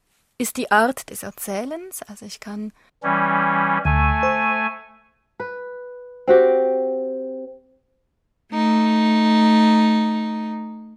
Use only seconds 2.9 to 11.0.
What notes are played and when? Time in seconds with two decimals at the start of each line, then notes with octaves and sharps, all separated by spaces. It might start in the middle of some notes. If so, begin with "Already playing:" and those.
3.03 E3 G3 C#4
3.85 D2 A3 G#5
4.23 C5
5.40 B4
6.28 C4 F#4 G4
8.53 A3 D#4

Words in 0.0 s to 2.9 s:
ist die Art des Erzählens. Also ich kann